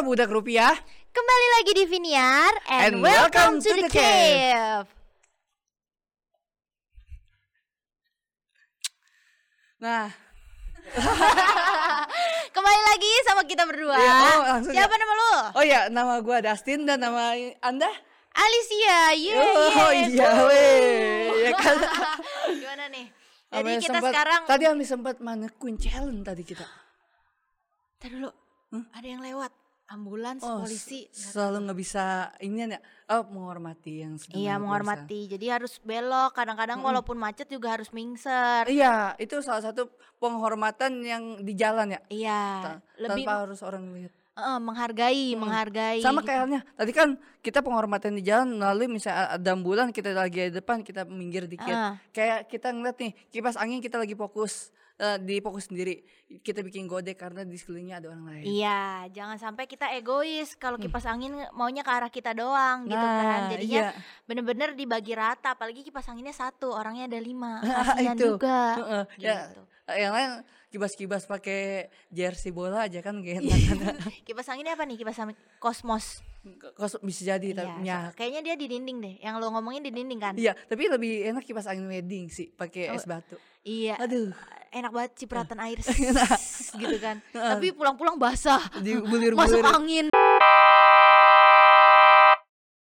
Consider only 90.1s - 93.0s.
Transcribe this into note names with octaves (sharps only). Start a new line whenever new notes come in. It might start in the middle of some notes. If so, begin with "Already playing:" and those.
G4 A4 B4 G#5
D#5 G5 B5 C6 D6 E6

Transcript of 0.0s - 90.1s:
budak rupiah. kembali lagi di Viniar and, And welcome, to, the, cave. Nah, kembali lagi sama kita berdua Iya, oh, langsung siapa ya. nama lu oh ya nama gua Dustin dan nama Anda? Alicia yeah, oh yeah. iya weh, ya kan. gimana nih jadi Ambil kita sempat- sekarang tadi kami sempat manekun challenge tadi kita. Ntar dulu ada yang lewat ambulans Oh, polisi selalu nggak bisa ini ya oh menghormati yang sedang Iya menghormati. Jadi harus belok. Kadang-kadang walaupun macet juga harus mingser. Iya, itu salah satu penghormatan yang di jalan ya. Iya. Ta- Lebih tanpa harus orang lihat. eh, menghargai, menghargai. Sama kayak halnya tadi kan kita penghormatan di jalan melalui misalnya ada ambulan kita lagi di depan kita minggir dikit. Ah. Kayak kita ngeliat nih kipas angin kita lagi fokus eh, di fokus sendiri. Kita bikin gode karena di sekelilingnya ada orang lain. Iya, jangan sampai kita egois kalau kipas angin maunya ke arah kita doang gitu Nah, kan. Jadinya iya. bener-bener dibagi rata. Apalagi kipas anginnya satu, orangnya ada lima. Kasihan itu. juga. Heeh, ya, Gitu. yang lain kibas-kibas pakai jersey bola aja kan gak enak kan. Kipas anginnya apa nih? Kipas angin kosmos. Kos bisa jadi Iya, tapi ya. kayaknya dia di dinding deh. Yang lo ngomongin di dinding kan? Iya, tapi lebih enak kipas angin wedding sih pakai es batu. Iya. Aduh, enak banget cipratan air sss, gitu kan. Tapi pulang-pulang basah. dibulir-bulir. Masuk angin